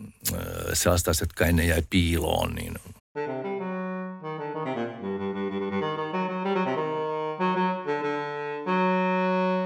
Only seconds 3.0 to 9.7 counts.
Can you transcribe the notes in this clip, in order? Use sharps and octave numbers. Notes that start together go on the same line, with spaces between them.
D3
C3
G3
F#3
D#3
D3
D#3
C3
A#2
G2
G2
G2
G2
G2
G2
D#3
D#3
F#3
F#3
G3
F#3
C3
D#3
F#3
F#3
D3
D3
F#3